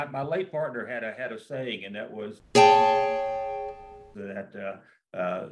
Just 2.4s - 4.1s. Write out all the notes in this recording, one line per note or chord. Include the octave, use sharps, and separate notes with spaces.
G#4 C#5 G5 A5